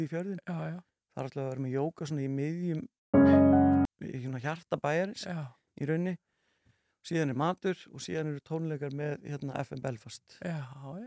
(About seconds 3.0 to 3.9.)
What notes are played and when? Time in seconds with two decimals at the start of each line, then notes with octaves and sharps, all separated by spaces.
3.14 F#2 C#3 G#3 C#4 C#5
3.33 D#5
3.53 F#5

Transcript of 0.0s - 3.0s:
í fjörðin Já, já, það er alltaf að vera með jóka svona í miðjum